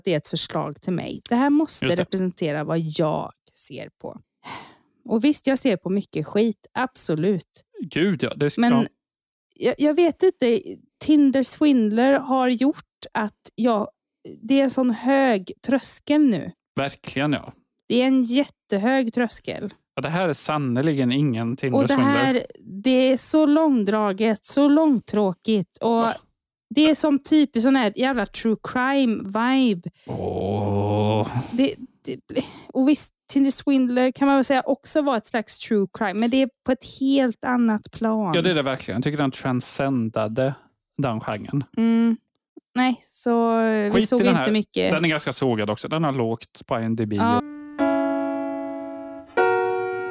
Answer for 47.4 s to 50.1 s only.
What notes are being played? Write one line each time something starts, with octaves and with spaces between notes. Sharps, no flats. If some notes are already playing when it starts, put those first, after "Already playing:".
Already playing: D4
C#4 E4
F#4 A#4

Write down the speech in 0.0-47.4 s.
det är ett förslag till mig. Det här måste det. representera vad jag ser på. Och visst, jag ser på mycket skit. Absolut. Gud ja. Det, Men ja. jag, jag vet inte, Tinder Swindler har gjort att jag, det är en sån hög tröskel nu. Verkligen ja. Det är en jättehög tröskel. ja. Det här är sannerligen ingen Tinder Och det här, det är så långdraget, så långtråkigt. Och Det är som typ sån här jävla true crime-vibe. Åh. Det, det, och visst, Tinder Swindler kan man väl säga också var ett slags true crime, men det är på ett helt annat plan. Ja, det är det verkligen. Jag tycker den transcendade den genren. Mm. Nej, så vi Skit såg i den inte mycket. Den är ganska sågad också. Den har lågt på IMDb. ja,